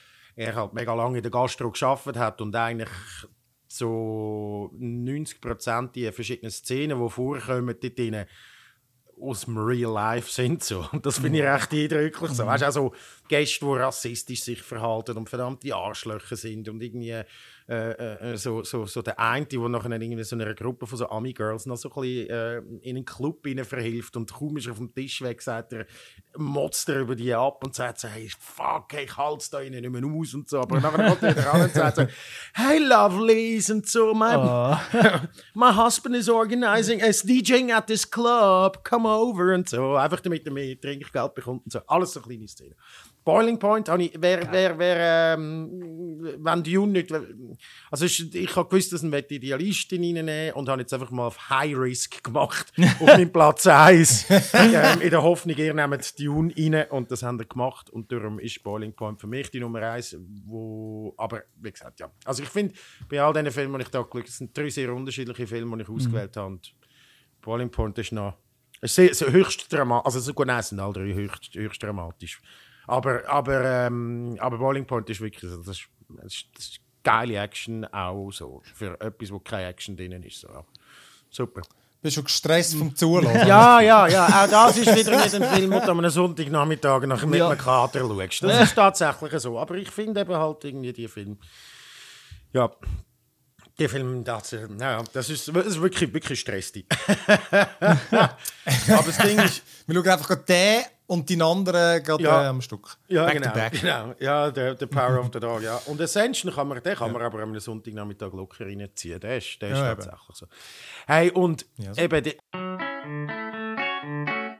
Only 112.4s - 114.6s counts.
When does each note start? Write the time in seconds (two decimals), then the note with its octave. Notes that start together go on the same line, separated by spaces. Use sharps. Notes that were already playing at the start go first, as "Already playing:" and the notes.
112.54 F#3
112.79 C#4 E4
113.04 D3
113.29 A3 E4
113.53 A3
113.77 C#4 F#4 C#5
114.03 D3
114.27 A3 C#4 F#4